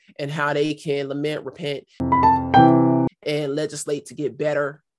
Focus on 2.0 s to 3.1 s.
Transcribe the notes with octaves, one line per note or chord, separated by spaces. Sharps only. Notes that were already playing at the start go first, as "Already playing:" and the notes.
Already playing: F2 C3 E3
B5
A5
C3 E3 G5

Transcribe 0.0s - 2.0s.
and how they can lament repent